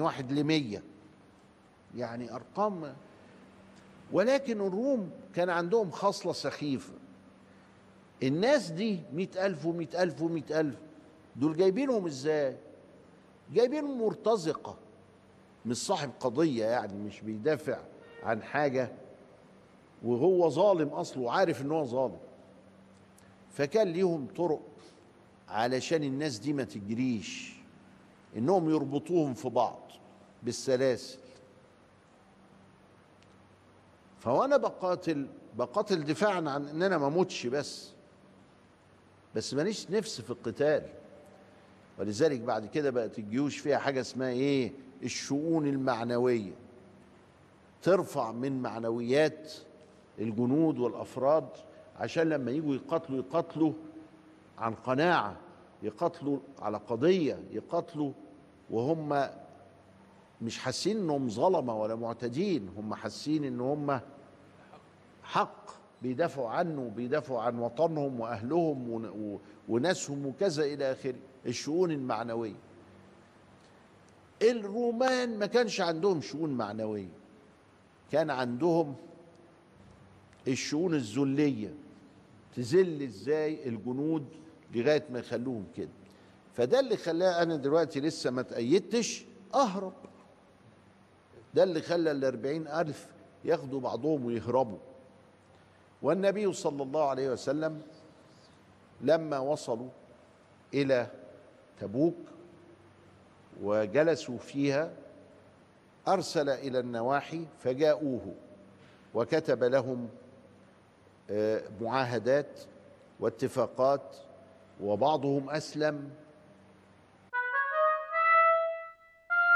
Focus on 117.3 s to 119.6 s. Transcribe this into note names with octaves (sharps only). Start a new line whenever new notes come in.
B4
C#5
D#5
E5
F5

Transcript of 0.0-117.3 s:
واحد لمية. يعني أرقام ولكن الروم كان عندهم خصلة سخيفة. الناس دي مئة ألف ومئة ألف ومئة ألف دول جايبينهم إزاي؟ جايبينهم مرتزقة مش صاحب قضية يعني مش بيدافع عن حاجة وهو ظالم أصله عارف إن هو ظالم. فكان ليهم طرق علشان الناس دي ما تجريش إنهم يربطوهم في بعض بالسلاسل. فوانا بقاتل بقاتل دفاعا عن ان أنا ما اموتش بس. بس ماليش نفس في القتال. ولذلك بعد كده بقت الجيوش فيها حاجة اسمها إيه؟ الشؤون المعنوية. ترفع من معنويات الجنود والأفراد عشان لما يجوا يقاتلوا يقاتلوا عن قناعة يقاتلوا على قضية يقاتلوا وهم مش حاسين انهم ظلمة ولا معتدين هم حاسين ان هم حق بيدافعوا عنه بيدافعوا عن وطنهم وأهلهم وناسهم وكذا إلى آخره. الشؤون المعنوية. الرومان ما كانش عندهم شؤون معنوية. كان عندهم الشؤون الذلية. تذل إزاي الجنود لغاية ما يخلوهم كده. فده اللي خلاه أنا دلوقتي لسه ما تأيدتش أهرب. ده اللي خلى الاربعين ألف ياخدوا بعضهم ويهربوا. والنبي صلى الله عليه وسلم لما وصلوا إلى تبوك وجلسوا فيها أرسل إلى النواحي فجاءوه وكتب لهم معاهدات واتفاقات وبعضهم أسلم.